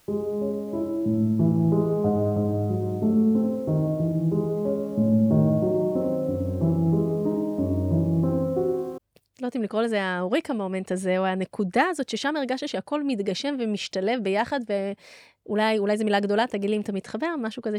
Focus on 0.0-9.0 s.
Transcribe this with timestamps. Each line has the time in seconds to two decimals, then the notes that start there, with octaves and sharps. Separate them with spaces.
0.08 G#3
0.41 C#4
0.73 E4
1.05 A2
1.39 E3
1.72 G#3
2.04 G#2
2.36 G#2
2.69 F#3
3.02 A3
3.35 C4
3.67 D#3
3.99 E3
4.32 G#3
4.65 C#4
4.97 A2
5.31 D#3
5.62 F#3
5.95 C4
6.28 F#2
6.61 E3
6.93 G#3
7.25 D#4
7.58 F#2
7.91 E3
8.23 C4
8.56 F#4